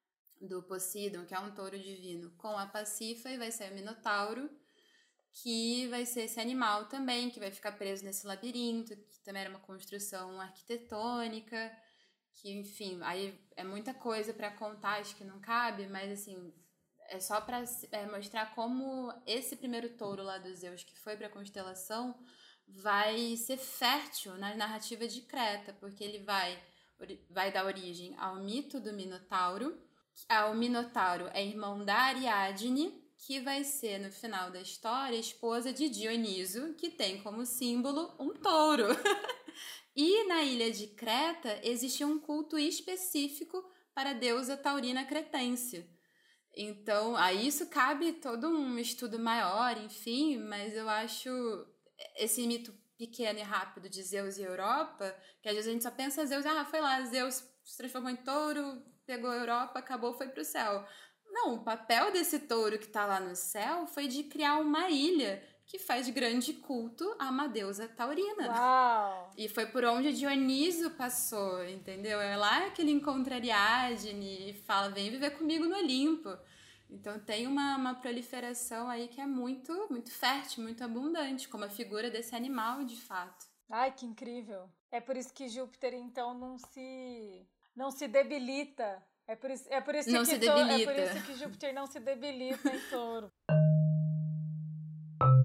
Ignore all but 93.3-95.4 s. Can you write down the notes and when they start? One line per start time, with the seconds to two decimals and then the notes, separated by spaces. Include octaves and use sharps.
93.49 D#3
95.21 C3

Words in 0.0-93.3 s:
Do Poseidon, que é um touro divino, com a Pacífa e vai ser o Minotauro que vai ser esse animal também, que vai ficar preso nesse labirinto, que também era uma construção arquitetônica, que, enfim, aí é muita coisa para contar, acho que não cabe, mas assim, é só para é, mostrar como esse primeiro touro lá dos Zeus, que foi para a constelação, vai ser fértil na narrativa de Creta, porque ele vai, vai dar origem ao mito do Minotauro. O Minotauro é irmão da Ariadne, que vai ser, no final da história, esposa de Dioniso, que tem como símbolo um touro. e na ilha de Creta existia um culto específico para a deusa taurina cretense. Então, a isso cabe todo um estudo maior, enfim, mas eu acho esse mito pequeno e rápido de Zeus e Europa, que às vezes a gente só pensa Zeus, ah, foi lá, Zeus se transformou em touro, pegou a Europa, acabou, foi pro céu. Não, o papel desse touro que tá lá no céu foi de criar uma ilha que faz grande culto a uma deusa taurina. Uau! E foi por onde Dioniso passou, entendeu? É lá que ele encontra Ariadne e fala: vem viver comigo no Olimpo. Então tem uma, uma proliferação aí que é muito, muito fértil, muito abundante, como a figura desse animal de fato. Ai, que incrível! É por isso que Júpiter, então, não se, não se debilita. É por isso, é por isso Não que se to- é debilita. por isso que Júpiter não se debilita em touro.